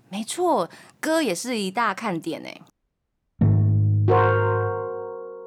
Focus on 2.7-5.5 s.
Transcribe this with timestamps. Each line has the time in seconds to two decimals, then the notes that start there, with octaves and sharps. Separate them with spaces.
3.41 G#2 D#3 A3
4.08 F#4 A#4 C5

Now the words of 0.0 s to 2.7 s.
没错，歌也是一大看点哎。